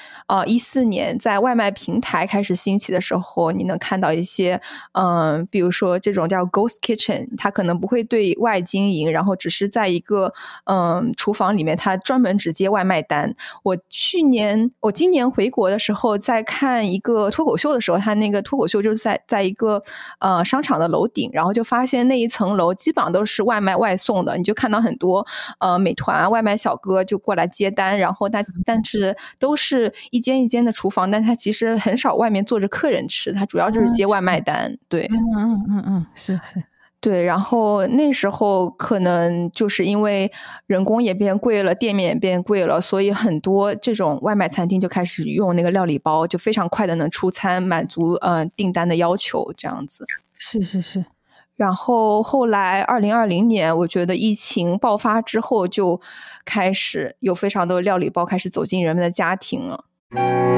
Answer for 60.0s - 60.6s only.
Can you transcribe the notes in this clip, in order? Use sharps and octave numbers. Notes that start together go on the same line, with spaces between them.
B2 F#3 C#4 G5